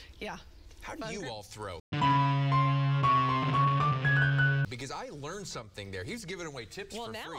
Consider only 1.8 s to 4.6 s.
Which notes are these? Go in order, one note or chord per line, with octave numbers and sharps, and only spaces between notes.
D3
C#3 B5
C6
C3 C#6
C6
D3
C#3 C#6
C#3
D3 D6
C3
C#3 G#6
F#6
G6
F#6